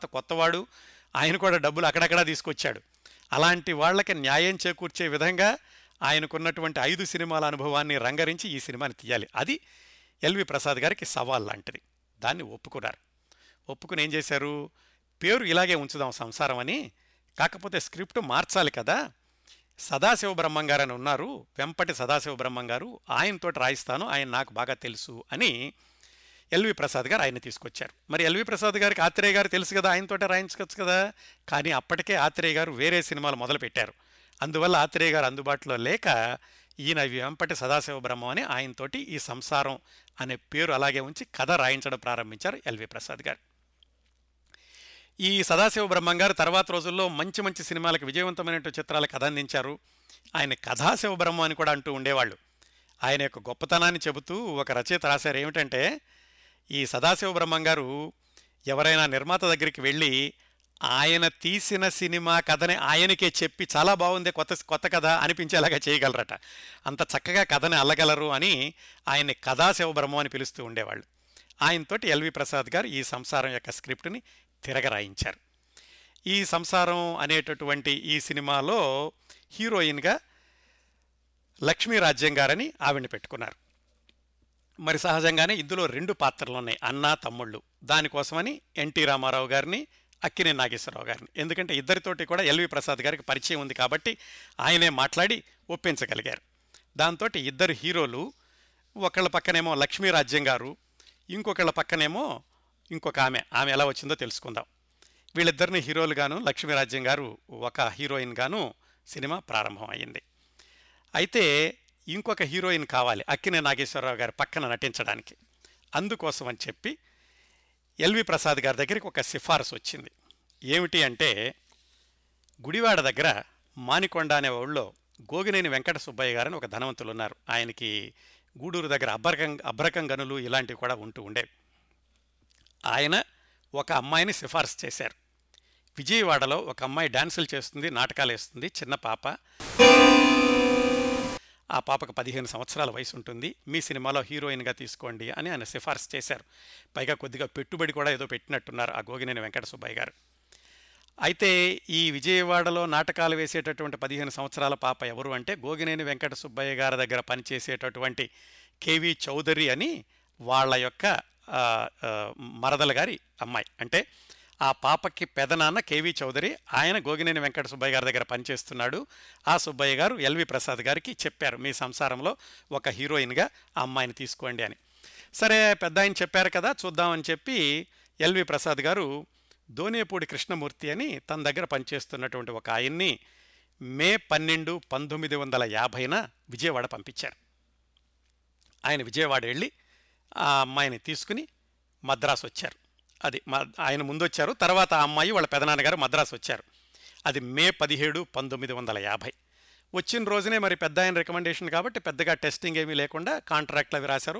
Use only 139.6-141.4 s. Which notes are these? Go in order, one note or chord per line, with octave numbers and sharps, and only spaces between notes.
B3 C4 D4 E4